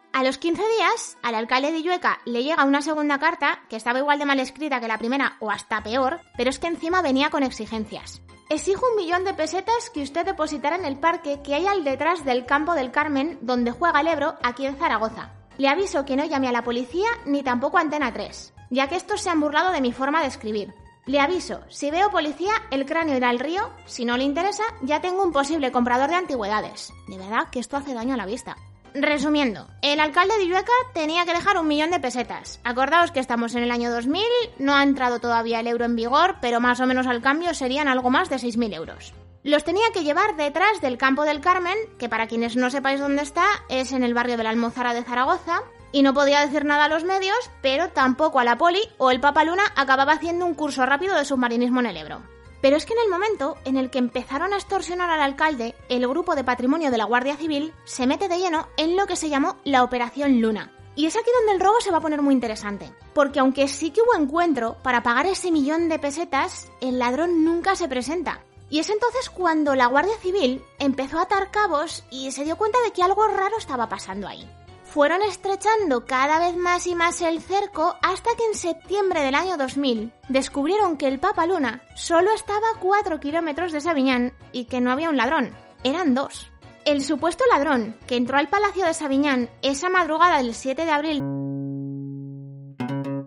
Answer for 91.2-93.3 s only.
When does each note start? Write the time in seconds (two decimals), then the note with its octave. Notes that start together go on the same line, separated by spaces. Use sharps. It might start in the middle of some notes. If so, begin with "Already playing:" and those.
Already playing: C#3
92.80 B2
92.89 C#3
93.04 C#3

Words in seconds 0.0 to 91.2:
A los 15 días, al alcalde de Illueca le llega una segunda carta, que estaba igual de mal escrita que la primera o hasta peor, pero es que encima venía con exigencias. Exijo un millón de pesetas que usted depositará en el parque que hay al detrás del campo del Carmen, donde juega el Ebro, aquí en Zaragoza. Le aviso que no llame a la policía ni tampoco a Antena 3, ya que estos se han burlado de mi forma de escribir. Le aviso, si veo policía, el cráneo irá al río, si no le interesa, ya tengo un posible comprador de antigüedades. De verdad que esto hace daño a la vista. Resumiendo, el alcalde de Illueca tenía que dejar un millón de pesetas. Acordaos que estamos en el año 2000, no ha entrado todavía el euro en vigor, pero más o menos al cambio serían algo más de 6.000 euros. Los tenía que llevar detrás del campo del Carmen, que para quienes no sepáis dónde está, es en el barrio de la Almozara de Zaragoza, y no podía decir nada a los medios, pero tampoco a la poli o el Papa Luna acababa haciendo un curso rápido de submarinismo en el Ebro. Pero es que en el momento en el que empezaron a extorsionar al alcalde, el grupo de patrimonio de la Guardia Civil se mete de lleno en lo que se llamó la Operación Luna. Y es aquí donde el robo se va a poner muy interesante, porque aunque sí que hubo encuentro para pagar ese millón de pesetas, el ladrón nunca se presenta. Y es entonces cuando la Guardia Civil empezó a atar cabos y se dio cuenta de que algo raro estaba pasando ahí. Fueron estrechando cada vez más y más el cerco hasta que en septiembre del año 2000 descubrieron que el Papa Luna solo estaba a 4 kilómetros de Sabiñán y que no había un ladrón, eran dos. El supuesto ladrón que entró al Palacio de Sabiñán esa madrugada del 7 de abril